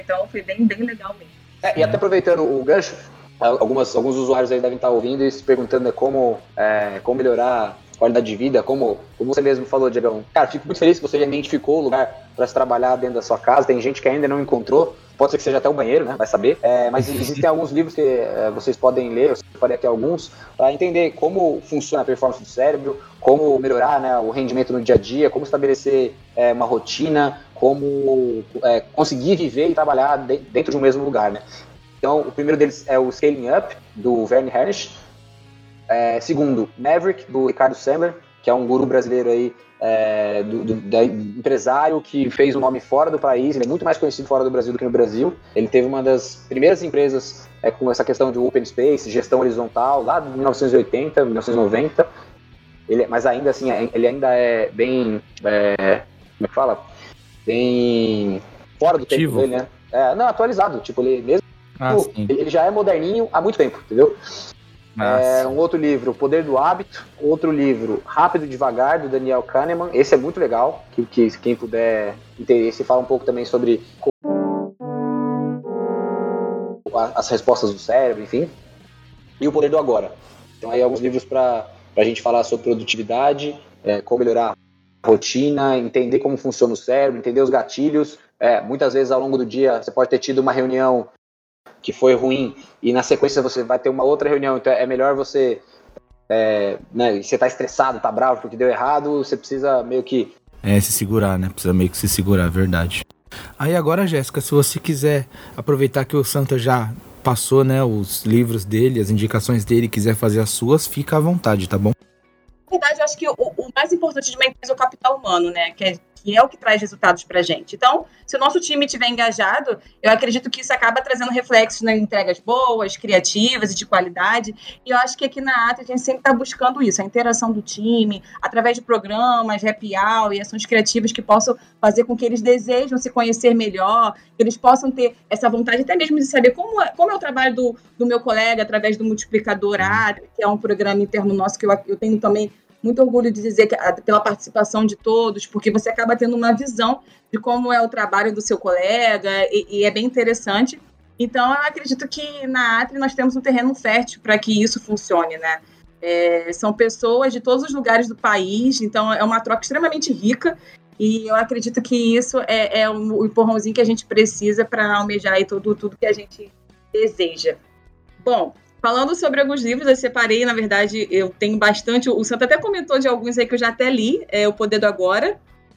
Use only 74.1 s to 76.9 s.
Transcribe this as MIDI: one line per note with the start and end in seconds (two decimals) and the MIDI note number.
74.25 74.64 51
74.25 74.64 55
74.25 74.64 57
74.25 74.64 61
74.25 74.64 62
74.82 75.56 50
74.82 75.56 59
75.66 76.72 54
75.66 76.72 55
75.66 76.72 58
75.66 76.72 59
75.66 76.72 68
75.66 76.72 70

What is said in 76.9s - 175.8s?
as respostas do cérebro, enfim. E O Poder do Agora. Então aí alguns livros para a gente falar sobre produtividade, é, como melhorar rotina, entender como funciona o cérebro, entender os gatilhos. É, muitas vezes ao longo do dia você pode ter tido uma reunião que foi ruim e na sequência você vai ter uma outra reunião, então é melhor você é, né, você tá estressado, tá bravo porque deu errado, você precisa meio que. É, se segurar, né? Precisa meio que se segurar, verdade. Aí agora, Jéssica, se você quiser aproveitar que o Santa já passou, né, os livros dele, as indicações dele, quiser fazer as suas, fica à vontade, tá bom? Verdade, eu acho que o, o mais importante de uma empresa é o capital humano, né? Que é que é o que traz resultados para a gente. Então, se o nosso time estiver engajado, eu acredito que isso acaba trazendo reflexos nas entregas boas, criativas e de qualidade. E eu acho que aqui na ATA a gente sempre está buscando isso, a interação do time, através de programas, happy hour e ações criativas que possam fazer com que eles desejam se conhecer melhor, que eles possam ter essa vontade até mesmo de saber como é, como é o trabalho do, do meu colega através do multiplicador ATA, que é um programa interno nosso que eu, eu tenho também muito orgulho de dizer que pela participação de todos, porque você acaba tendo uma visão de como é o trabalho do seu colega e, e é bem interessante. Então, eu acredito que na Atri nós temos um terreno fértil para que isso funcione, né? É, são pessoas de todos os lugares do país, então é uma troca extremamente rica e eu acredito que isso é, é o empurrãozinho que a gente precisa para almejar aí tudo, tudo que a gente deseja. Bom, Falando sobre alguns livros, eu separei, na verdade, eu tenho bastante. O Santo até comentou de alguns aí que eu já até li, é O Poder do Agora,